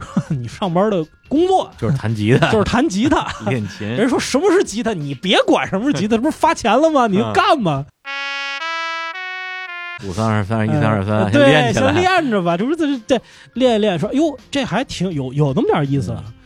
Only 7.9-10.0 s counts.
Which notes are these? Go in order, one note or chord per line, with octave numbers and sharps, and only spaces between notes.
C#4
E4
F#4
F4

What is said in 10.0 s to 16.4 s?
五三二三一三二三，对，先练着吧，这不是这这练一练，说哟，这还挺有有那么点意思了。